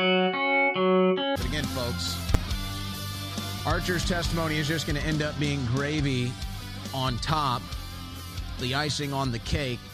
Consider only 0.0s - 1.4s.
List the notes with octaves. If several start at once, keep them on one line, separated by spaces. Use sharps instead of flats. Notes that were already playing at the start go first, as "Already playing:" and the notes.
Already playing: F#3 F#4
C#4
F#3
C#4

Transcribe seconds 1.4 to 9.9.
But again, folks, Archer's testimony is just going to end up being gravy on top, the icing on the cake.